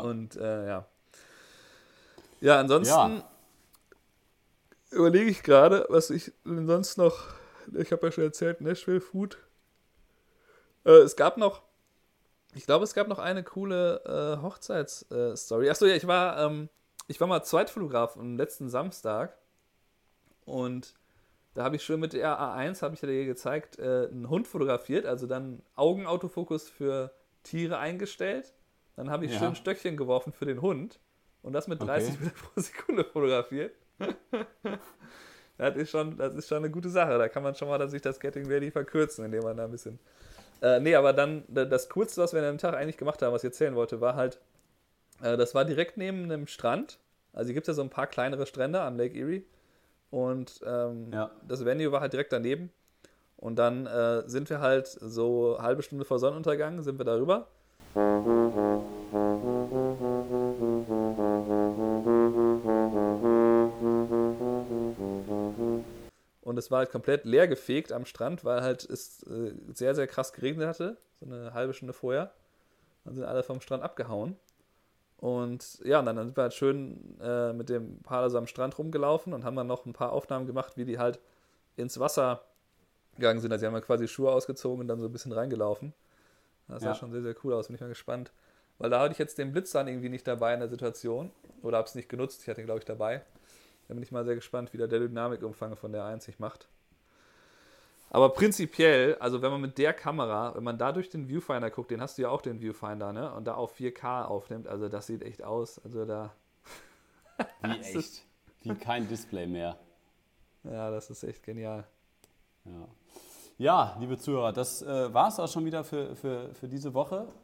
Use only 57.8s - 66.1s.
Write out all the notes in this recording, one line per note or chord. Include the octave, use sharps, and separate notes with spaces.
G#2
A#2
G#2
G#2
B2
C3
B2
B2
A#2
A2
G#2
G#2
A2
A#2
A#2
A2
G#2
A#2
A#2
A#2
B2
A#2
G2
G#2
A#2